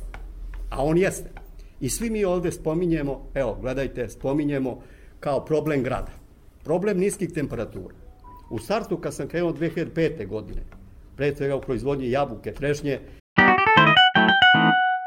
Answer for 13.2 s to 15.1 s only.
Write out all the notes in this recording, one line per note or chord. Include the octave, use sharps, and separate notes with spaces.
G3 B3 D#4 G4
F#4
G4
A4
D#3 A3 E4 C5
D#5
F#5
F#3 A3 E4 G5
G5
F#5
E3 A3 C4 D#4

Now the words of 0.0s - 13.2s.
A on jeste. I svi mi ovde spominjemo, evo, gledajte, spominjemo kao problem grada. Problem niskih temperatura. U startu kad sam krenuo 2005. godine, pre svega u proizvodnji jabuke, trešnje,